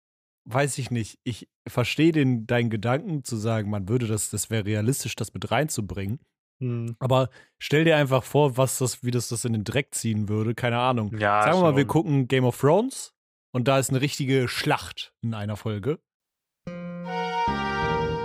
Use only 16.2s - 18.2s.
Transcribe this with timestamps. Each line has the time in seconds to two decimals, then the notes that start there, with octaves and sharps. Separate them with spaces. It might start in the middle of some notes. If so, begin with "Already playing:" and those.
16.67 F3
17.08 A#4 F#5
17.47 C#2 G4
17.82 A1 D#2